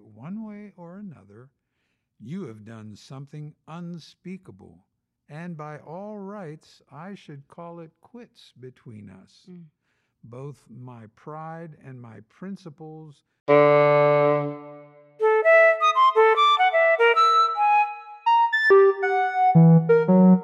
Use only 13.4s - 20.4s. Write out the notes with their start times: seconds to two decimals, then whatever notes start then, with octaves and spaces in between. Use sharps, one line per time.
13.49 D3
15.21 A4
15.44 E5
15.81 D#6
15.95 C6
16.16 A4
16.36 D6
16.59 F#5
16.73 E5
16.99 A#4
17.15 E6
17.57 G#5
18.26 A#5
18.53 A6
18.70 G4
19.02 F#5
19.55 E3
19.89 A#4
20.08 F#3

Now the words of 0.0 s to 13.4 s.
one way or another, you have done something unspeakable, and by all rights, I should call it quits between us. Both my pride and my principles